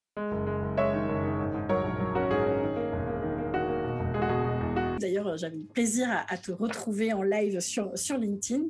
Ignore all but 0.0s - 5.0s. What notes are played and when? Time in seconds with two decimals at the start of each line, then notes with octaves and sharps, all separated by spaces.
0.17 G#3
0.31 F#1
0.47 G#3
0.62 F#1
0.77 G#3 C#5 E5
0.93 D#3
1.09 F#1
1.23 D#3
1.39 G#2
1.54 G#2
1.69 F#3 A#4 C#5
1.84 A#1
2.00 F#3
2.15 C#4 F#4 A#4
2.30 G#2 G#4
2.46 C#4
2.62 D#3
2.76 A#3
2.92 E1
3.07 A#3
3.23 D#3
3.38 A#3
3.54 D#3 F#4
3.69 A#3
3.84 B2
4.00 E1
4.14 G#3 G#4
4.22 F#4
4.29 B2 G#4
4.45 B2
4.60 E2
4.76 F#4